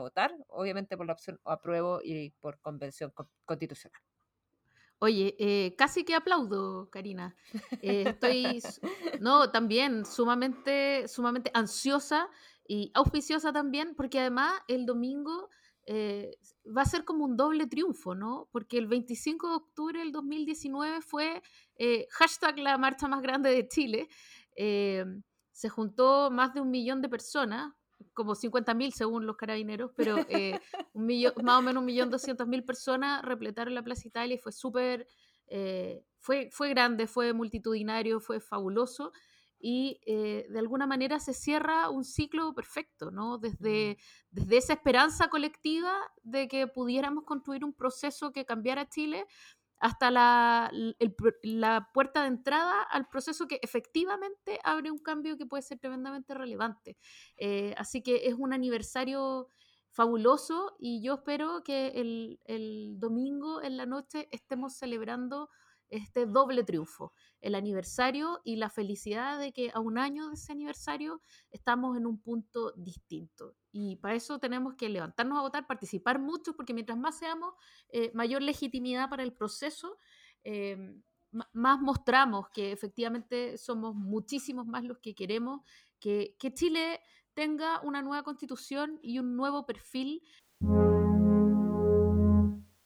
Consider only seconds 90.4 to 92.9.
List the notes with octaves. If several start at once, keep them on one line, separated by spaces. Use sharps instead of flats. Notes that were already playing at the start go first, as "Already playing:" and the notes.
F2 G#3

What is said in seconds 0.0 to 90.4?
votar, obviamente por la opción apruebo y por convención constitucional. Oye, eh, casi que aplaudo, Karina. Eh, estoy, no, también sumamente, sumamente ansiosa y auspiciosa también, porque además el domingo eh, va a ser como un doble triunfo, ¿no? Porque el 25 de octubre del 2019 fue eh, hashtag la marcha más grande de Chile. Eh, se juntó más de un millón de personas, como 50.000 según los carabineros, pero un millón, más o menos un millón doscientos mil personas repletaron la Plaza Italia y fue súper, fue, fue grande, fue multitudinario, fue fabuloso y eh, de alguna manera se cierra un ciclo perfecto, ¿no? Desde, desde esa esperanza colectiva de que pudiéramos construir un proceso que cambiara Chile hasta la, la, puerta de entrada al proceso que efectivamente abre un cambio que puede ser tremendamente relevante. Eh, así que es un aniversario fabuloso y yo espero que el, el domingo en la noche estemos celebrando este doble triunfo, el aniversario y la felicidad de que a un año de ese aniversario estamos en un punto distinto. Y para eso tenemos que levantarnos a votar, participar mucho, porque mientras más seamos, eh, mayor legitimidad para el proceso, eh, más mostramos que efectivamente somos muchísimos más los que queremos que, que Chile tenga una nueva constitución y un nuevo perfil